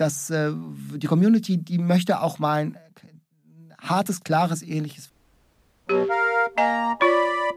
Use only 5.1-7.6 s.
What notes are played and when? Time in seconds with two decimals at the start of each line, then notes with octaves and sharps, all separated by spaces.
5.89 B2 F#3 G4
6.10 A#4 F5
6.58 A#3 D#5 G#5 A#5
7.01 F4 C#5 D5 B5